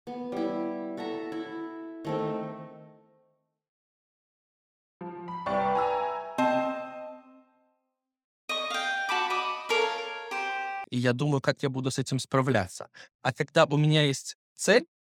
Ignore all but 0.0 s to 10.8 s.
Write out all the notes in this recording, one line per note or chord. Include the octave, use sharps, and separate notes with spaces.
B3
G3 E4
F#4 A4 E5 A#5
E4
D#3 A3 C4
F3
B5
C2 B4 D5 E5 G5 C#6
G#5 A#5 E6
C4 D#5 A5
D#5 C#6
F5 G5
F#4 A5 B5 D6
D#5 B5 D6
A4 A#4 C#5 F5
G4 C5